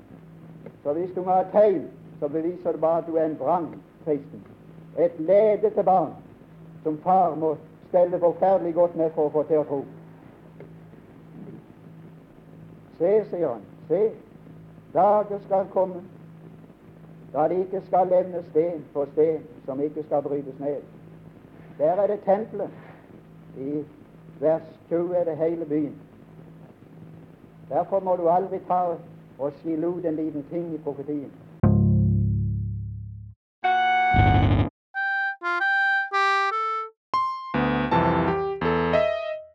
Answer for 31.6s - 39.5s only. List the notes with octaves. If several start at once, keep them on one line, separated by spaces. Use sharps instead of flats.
C#2 G#2 F3
A#2 F#4 F#5
D1 G1
G5
F4
G5
G4
A4
C6
D2 B3
C2 F2 C3 E3 A5
G4
E2 A4
D#5 E5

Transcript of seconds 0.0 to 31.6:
Så hvis du må ha tegn, så beviser det bare at du er en vrang kristen. Et ledete barn som far må stelle forferdelig godt med for å få til å tro. Se, sier han, se, dager skal komme da det ikke skal levne sten på sten som ikke skal brytes ned. Der er det tempelet. I vers 20 er det hele byen. Derfor må du aldri ta og skille ut en liten ting i profetien.